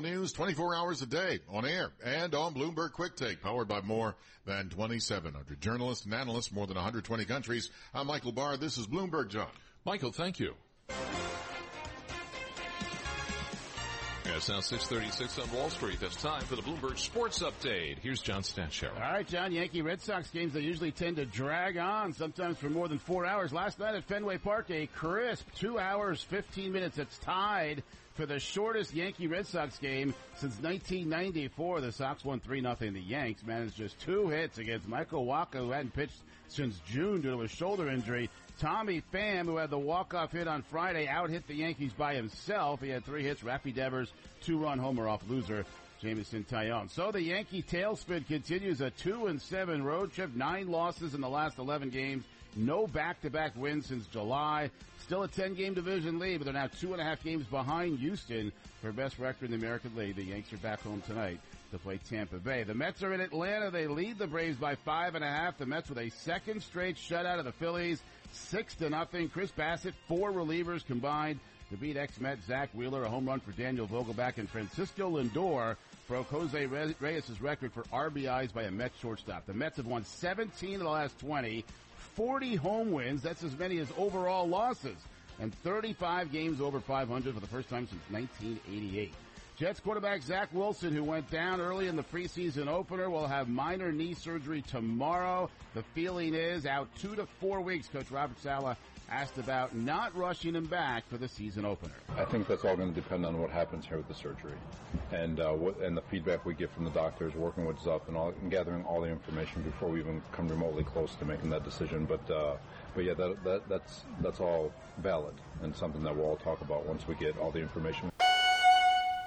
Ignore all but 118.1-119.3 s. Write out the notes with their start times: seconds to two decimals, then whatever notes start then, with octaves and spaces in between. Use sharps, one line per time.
118.20 F#5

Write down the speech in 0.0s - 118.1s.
news 24 hours a day on air and on Bloomberg Quick Take, powered by more than 2,700 journalists and analysts, more than 120 countries. I'm Michael Barr. This is Bloomberg John. Michael, thank you. It's now 636 on Wall Street. That's time for the Bloomberg Sports Update. Here's John Stashower. All right, John. Yankee Red Sox games, they usually tend to drag on, sometimes for more than four hours. Last night at Fenway Park, a crisp two hours, 15 minutes. It's tied for the shortest Yankee Red Sox game since 1994. The Sox won 3 0. The Yanks managed just two hits against Michael Wacha, who hadn't pitched since June due to a shoulder injury. Tommy Pham, who had the walk-off hit on Friday, out-hit the Yankees by himself. He had three hits. Raffy Devers, two-run homer off loser. Jameson Taillon. So the Yankee tailspin continues a two and seven road trip, nine losses in the last 11 games, no back-to-back wins since July. Still a 10 game division lead, but they're now two and a half games behind Houston for best record in the American League. The Yanks are back home tonight to play Tampa Bay. The Mets are in Atlanta. They lead the Braves by five and a half. The Mets with a second straight shutout of the Phillies, six to nothing. Chris Bassitt, four relievers combined to beat ex-Met Zack Wheeler, a home run for Daniel Vogelbach, and Francisco Lindor broke Jose Reyes' record for RBIs by a Mets shortstop. The Mets have won 17 of the last 20, 40 home wins. That's as many as overall losses. And 35 games over 500 for the first time since 1988. Jets quarterback Zach Wilson, who went down early in the preseason opener, will have minor knee surgery tomorrow. The feeling is out two to four weeks. Coach Robert Saleh asked about not rushing him back for the season opener. I think that's all going to depend on what happens here with the surgery, and uh, what, and the feedback we get from the doctors, working with Zup, and, all, and gathering all the information before we even come remotely close to making that decision. But uh, but yeah, that, that, that's that's all valid and something that we'll all talk about once we get all the information